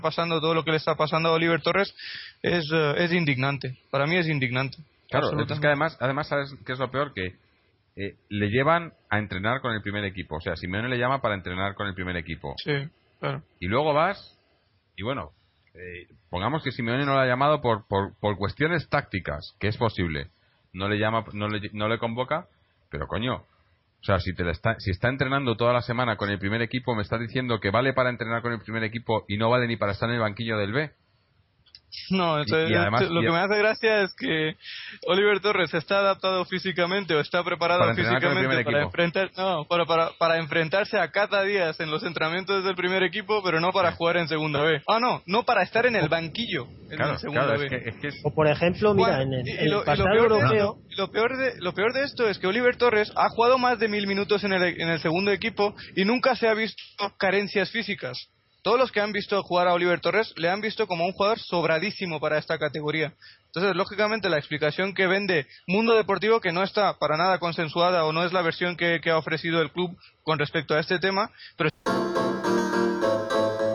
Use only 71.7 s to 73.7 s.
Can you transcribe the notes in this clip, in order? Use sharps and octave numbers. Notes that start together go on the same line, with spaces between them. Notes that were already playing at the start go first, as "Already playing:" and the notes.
C2 A#2 A3 C4 F4
C2 A#2 A3 C4
A#2 G3 A#3 D#4
D#4
A#2 G3 A#3
A2 A3 C4
A2 A3 C4 G4
A2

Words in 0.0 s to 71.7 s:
pasando todo lo que le está pasando a Oliver Torres es, eh, es indignante. Para mí es indignante. Claro, es que además, además ¿sabes qué es lo peor? Que eh, le llevan a entrenar con el primer equipo. O sea, Simeone le llama para entrenar con el primer equipo. Sí, Y luego vas, y bueno, eh, pongamos que Simeone no lo ha llamado por, por, por cuestiones tácticas, que es posible. No le llama, no le, no le convoca, pero coño, o sea, si te la está, si está entrenando toda la semana con el primer equipo, me estás diciendo que vale para entrenar con el primer equipo y no vale ni para estar en el banquillo del B. No, entonces, y además- lo y- que me hace gracia es que Oliver Torres está adaptado físicamente o está preparado Para físicamente para enfrentar, no, para, para, para enfrentarse a cada día en los entrenamientos del primer equipo, pero no para jugar en segunda B. Ah, no, no para estar en el banquillo en Claro, el segunda claro, B. es que, es que es- O por ejemplo, mira, en el, lo- pasado peor de europeo, lo peor de lo peor de esto es que Oliver Torres ha jugado más de mil minutos en el, en el segundo equipo y nunca se ha visto carencias físicas. Todos los que han visto jugar a Oliver Torres le han visto como un jugador sobradísimo para esta categoría. Entonces, lógicamente, la explicación que vende Mundo Deportivo, que no está para nada consensuada o no es la versión que, ha ofrecido el club con respecto a este tema, pero